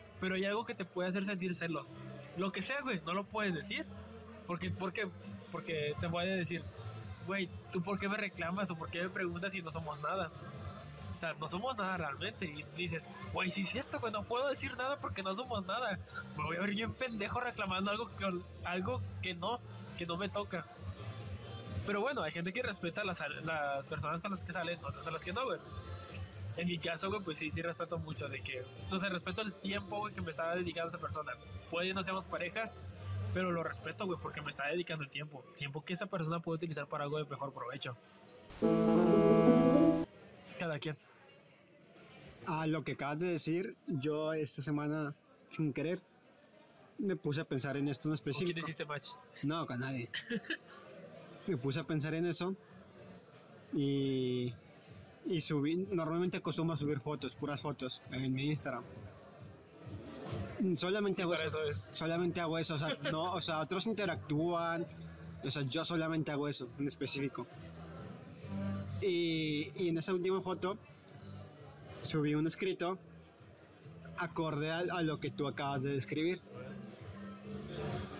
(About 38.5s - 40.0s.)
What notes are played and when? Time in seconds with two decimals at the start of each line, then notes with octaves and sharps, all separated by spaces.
38.62 E3 A3
38.87 E3
38.96 F3
39.05 E3
39.12 G#3
39.29 A3
39.47 B3
39.63 C4
39.73 D4
39.80 E4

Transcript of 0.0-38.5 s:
pero hay algo que te puede hacer sentir celos. Lo que sea, güey, no lo puedes decir. Porque, porque, porque te a decir, güey, ¿tú por qué me reclamas o por qué me preguntas si no somos nada? O sea, no somos nada realmente. Y dices, güey, sí es cierto, güey, no puedo decir nada porque no somos nada. Me voy a ver bien pendejo reclamando algo que, algo que no, que no me toca. Pero bueno, hay gente que respeta las, las personas con las que salen, otras a las que no, güey. En mi caso, güey, pues sí, sí respeto mucho de que, no sé, respeto el tiempo, güey, que me estaba dedicando esa persona. Puede que no seamos pareja, Pero lo respeto, güey, porque me está dedicando el tiempo. Tiempo que esa persona puede utilizar para algo de mejor provecho.